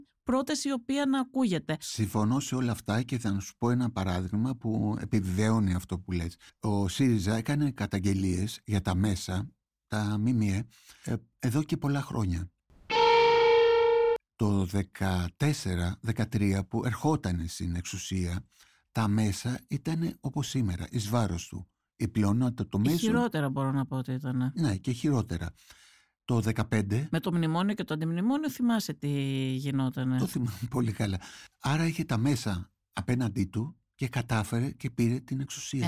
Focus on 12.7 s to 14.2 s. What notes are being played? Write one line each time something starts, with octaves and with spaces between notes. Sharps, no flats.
A4 A#4